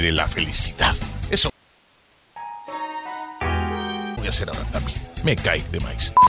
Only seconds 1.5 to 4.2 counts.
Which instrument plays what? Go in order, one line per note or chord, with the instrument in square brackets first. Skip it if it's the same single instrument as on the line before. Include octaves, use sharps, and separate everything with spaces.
[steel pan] G#5 A#5
[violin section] D#4 A#5 [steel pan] C#5
[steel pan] F#5 B5
[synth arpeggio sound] E2 [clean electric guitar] G#3 F#4 G4 [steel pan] G#5 [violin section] F6 G6
[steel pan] G#4 A#4 [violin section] G5 G6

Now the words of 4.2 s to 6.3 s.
voy a hacer ahora también. Me cae de maíz.